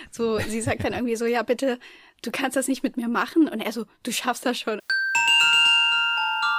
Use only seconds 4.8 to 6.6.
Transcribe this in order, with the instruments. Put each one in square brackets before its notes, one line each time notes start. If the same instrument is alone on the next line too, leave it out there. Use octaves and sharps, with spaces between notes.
[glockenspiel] G6
A#5 E7
F7
F6 E7
F7
A#5 F7
F6
A5
D6 F6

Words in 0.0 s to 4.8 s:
So, sie sagt dann irgendwie so, ja, bitte, du kannst das nicht mit mir machen. Und er so, du schaffst das schon.